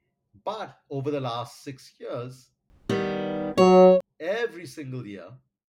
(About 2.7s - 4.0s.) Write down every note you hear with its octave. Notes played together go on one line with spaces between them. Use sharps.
D#3 G3 B3
F#3 C#5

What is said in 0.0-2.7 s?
But over the last six years,